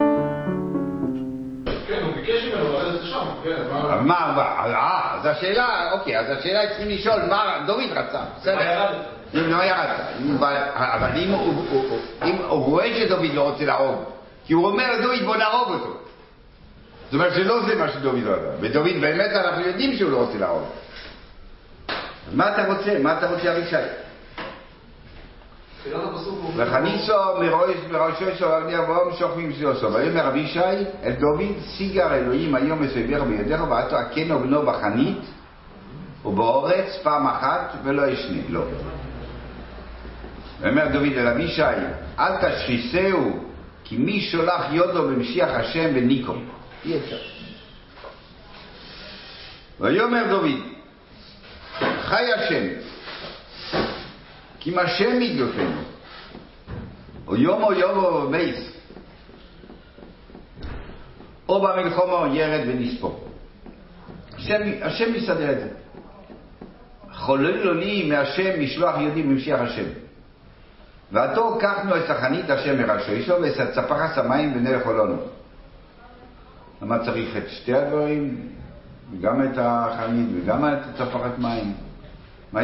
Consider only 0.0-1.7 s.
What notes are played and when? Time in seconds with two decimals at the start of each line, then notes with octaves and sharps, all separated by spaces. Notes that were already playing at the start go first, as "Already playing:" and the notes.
Already playing: A3 C#4 D4
0.17 D3
0.46 F#3
0.74 C#4
1.03 C3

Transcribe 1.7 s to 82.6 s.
כן, הוא ביקש ממנו לרדת לשם, כן, אבל מה, אה, אז השאלה, אוקיי, אז השאלה צריכים לשאול מה דוד רצה, בסדר. אם לא ירד, אבל אם הוא רואה שדוד לא רוצה להרוג, כי הוא אומר לדוד בוא נהרוג אותו. זאת אומרת שלא זה מה שדוד רצה, ודוד באמת אנחנו יודעים שהוא לא רוצה להרוג. מה אתה רוצה? מה אתה רוצה אבישי? תחילת הפסוק. וחניסו מראשו של אבני אברהם שוכבים סיוסו. ויאמר אבישי אל דוד, סיגר אלוהים היום מסביבך בידיך ואתו הכנו בנו בחנית ובאורץ פעם אחת ולא ישנה, לא. ויאמר דוד אל אבישי, אל תשחיסהו כי מי שולח יודו במשיח השם וניקום. אי אפשר. ויאמר דוד, חי השם, כי אם השם ידלופנו, או יום או יום או במלחומו ירד ונספור. השם, השם יסדר את זה. חולל לו לי מהשם משלוח יהודי ממשיח השם. ועתו קחנו את החנית השם מראשו אישו ואת צפחס המים ונלך עולנו. למה צריך את שתי הדברים? גם את החנית וגם את צפחת מים. מה,